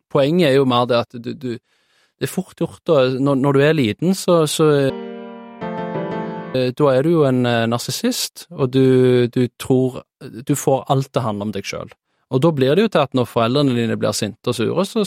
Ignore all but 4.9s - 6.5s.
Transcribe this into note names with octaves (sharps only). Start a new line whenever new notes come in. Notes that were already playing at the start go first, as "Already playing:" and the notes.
Already playing: G3 A#3
F3 A3
F3 A3
E3 G3
F3 A3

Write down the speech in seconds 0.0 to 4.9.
poenget er jo mer det at du, du det er fort gjort når, når du er liten, så, så